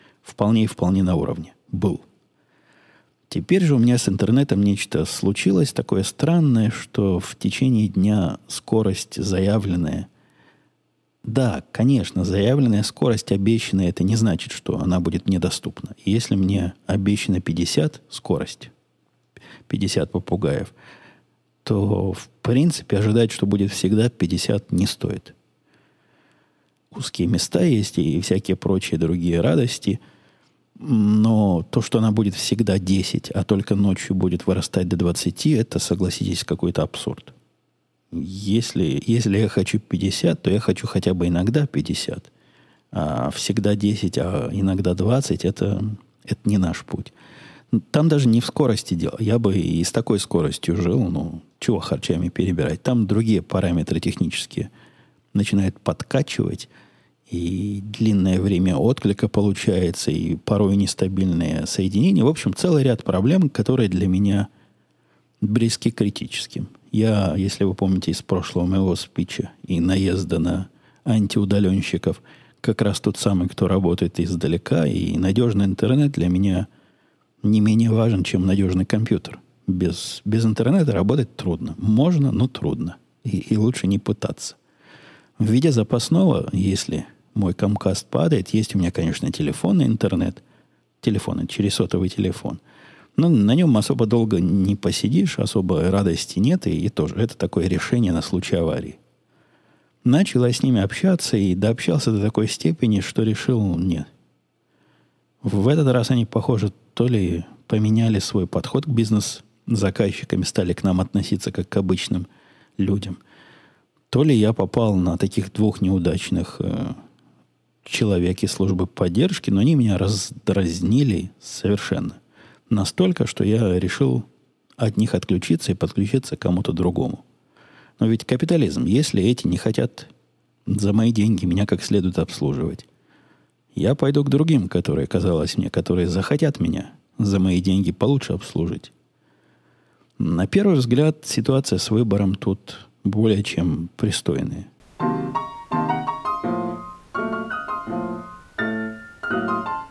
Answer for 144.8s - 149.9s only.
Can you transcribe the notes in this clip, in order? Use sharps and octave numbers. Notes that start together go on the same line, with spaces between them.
C3 D#3 F#3 A#3 A5 C6
A#5 C#6
C3 D#3 A#3 A5 C6
F#5 A#5
A#5 C#6
C6 D#6
A2 F3 A#3
A#2 F#3 A3 C#6 F6
C#6 F6
D#6 F#6
C6 D#6
A2 F3 A#3
A2 A3 F6 A6
F6
A2 F#3 A#3 D#6 F#6
C6 D#6
A5 C6